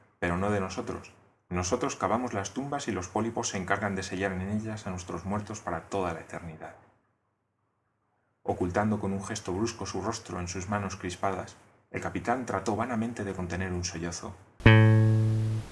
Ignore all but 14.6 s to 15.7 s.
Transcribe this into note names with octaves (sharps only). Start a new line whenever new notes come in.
A2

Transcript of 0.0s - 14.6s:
pero no de nosotros. Nosotros cavamos las tumbas y los pólipos se encargan de sellar en ellas a nuestros muertos para toda la eternidad. Ocultando con un gesto brusco su rostro en sus manos crispadas, el capitán trató vanamente de contener un sollozo.